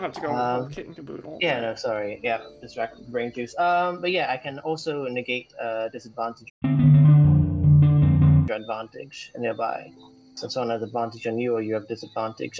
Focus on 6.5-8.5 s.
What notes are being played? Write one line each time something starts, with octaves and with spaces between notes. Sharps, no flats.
D3 C4
D3 B3
C4
D3 D4
F2
F2
D3
D3 D4
F2 C4
D3 C4